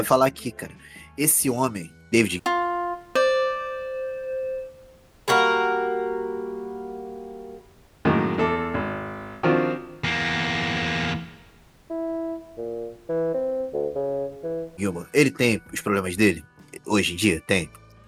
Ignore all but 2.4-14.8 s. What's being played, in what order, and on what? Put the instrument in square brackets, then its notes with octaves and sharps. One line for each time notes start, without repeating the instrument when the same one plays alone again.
[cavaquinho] F4
[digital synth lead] C5 [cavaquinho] D5
[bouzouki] G3 A#3 F#4 A#4
[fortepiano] F#2 A2 D#3 G#3 A#3
E2 A4 D6
G#1
D#3 F3 C4 D4 F4 F#4
[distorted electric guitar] E2 A#3
[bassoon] E4
A#2
E3
C4
D2
C#3
E3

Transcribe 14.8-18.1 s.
Gilmour, ele tem os problemas dele? Hoje em dia, tem.